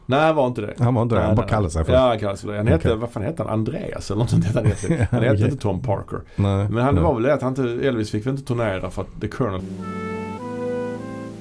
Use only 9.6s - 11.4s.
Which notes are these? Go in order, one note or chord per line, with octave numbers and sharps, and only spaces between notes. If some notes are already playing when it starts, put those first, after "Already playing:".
Already playing: G2 F#3
A3 A4
A2 E3 G3 B3 B4
C4 C5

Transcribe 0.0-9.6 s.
Nej han var inte det. Han var inte det, Nej, han bara nej, kallade sig för Ja han kallade sig för det. Han hette, Okej. vad fan hette han? Andreas eller något sånt hette han egentligen. Han hette Okej. inte Tom Parker. Nej. Men han Nej. var väl det att han inte, Elvis fick väl inte turnera för att The Colonel